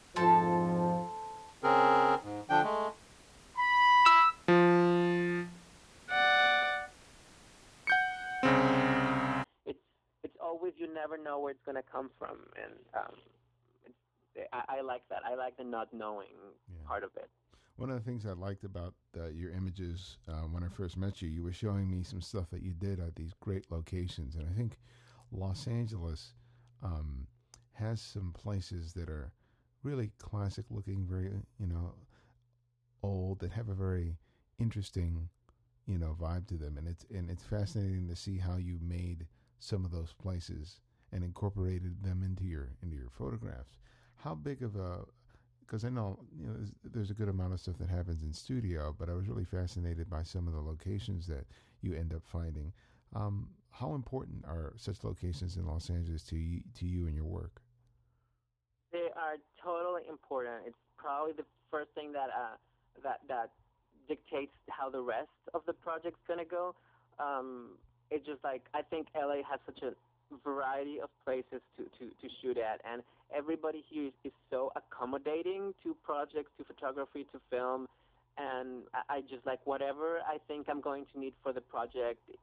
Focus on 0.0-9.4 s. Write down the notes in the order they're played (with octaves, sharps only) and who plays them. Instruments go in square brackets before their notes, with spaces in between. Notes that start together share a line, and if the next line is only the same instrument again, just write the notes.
[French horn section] F2 G#2 F3 [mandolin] A4 C5 A5
[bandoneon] C#3 C4 G#4 A#4
G#2
D3 F3 D4 G5
G#3 A3
[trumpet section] B5
[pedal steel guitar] E6
[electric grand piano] F3
[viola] D5 F#5
[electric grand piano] F#5 G6 C#7
C2 C#3 C4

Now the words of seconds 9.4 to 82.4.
it's it's always you never know where it's gonna come from, and um, it's I, I like that. I like the not knowing Yeah. part of it. One of the things I liked about uh, your images uh, when I first met you, you were showing me some stuff that you did at these great locations, and I think Los Angeles um, has some places that are really classic looking, very you know old that have a very interesting you know vibe to them, and it's and it's fascinating to see how you made some of those places and incorporated them into your into your photographs. How big of a because I know you know there's, there's a good amount of stuff that happens in studio, but I was really fascinated by some of the locations that you end up finding. Um, how important are such locations in Los Angeles to you, to you and your work? They are totally important. It's probably the first thing that uh, that that dictates how the rest of the project's gonna go. Um, it's just like I think LA has such a variety of places to, to, to shoot at, and everybody here is, is so accommodating to projects, to photography, to film, and I, I just like whatever I think I'm going to need for the project.